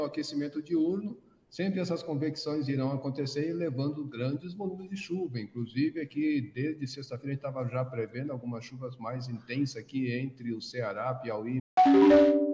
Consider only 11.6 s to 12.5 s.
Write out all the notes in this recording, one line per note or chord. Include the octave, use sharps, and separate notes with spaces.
F#5
C#4
G4
D4
D5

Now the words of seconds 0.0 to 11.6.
aquecimento diurno, sempre essas convecções irão acontecer levando grandes volumes de chuva. Inclusive aqui desde sexta-feira estava já prevendo algumas chuvas mais intensas aqui entre o Ceará, Piauí,